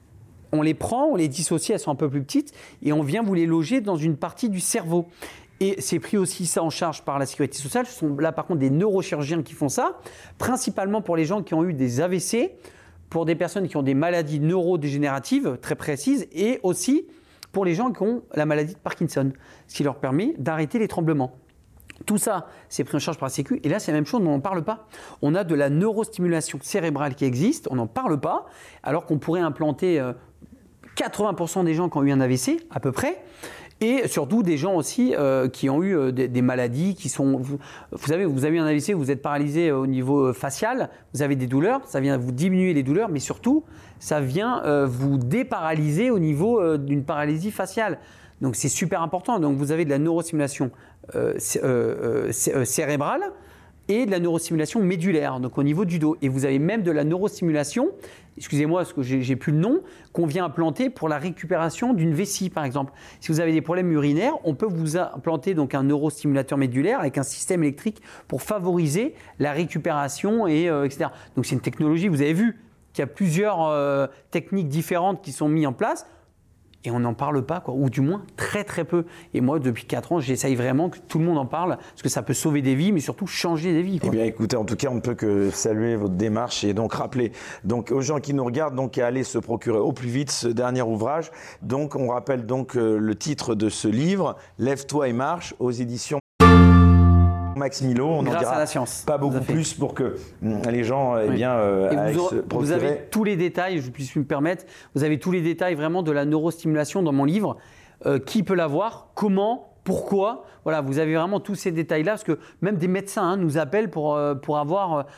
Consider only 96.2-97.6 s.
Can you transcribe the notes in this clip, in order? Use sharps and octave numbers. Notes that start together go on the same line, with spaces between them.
F2 F4 A4 D6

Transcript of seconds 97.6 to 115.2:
Max Milo. On Grâce à la science. Pas beaucoup plus pour que hum, les gens, eh bien, euh, vous, se procurer. vous avez tous les détails, je puisse me permettre. Vous avez tous les détails vraiment de la neurostimulation dans mon livre. Euh, qui peut l'avoir, comment, pourquoi Voilà, vous avez vraiment tous ces détails-là, parce que même des médecins hein, nous appellent pour, euh, pour avoir euh,